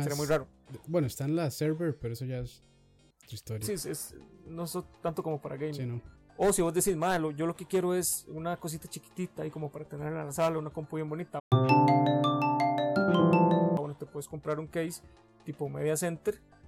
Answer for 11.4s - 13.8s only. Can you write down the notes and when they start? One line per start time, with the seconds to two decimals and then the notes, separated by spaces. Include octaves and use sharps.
11.52 C3 D6
11.69 D3 A5
11.88 F5
12.06 D5
12.24 D6
12.42 A5
12.60 F5
12.78 D5
12.96 G3 F6
13.08 F3
13.14 E3 C6
13.30 F3 A5
13.51 D5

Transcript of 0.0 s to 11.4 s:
Sería muy raro. Bueno, está en la server, pero eso ya es otra historia. Sí, es, no es tanto como para gaming. O si vos decís, malo, yo lo que quiero es una cosita chiquitita ahí como para tenerla en la sala, una compu bien bonita.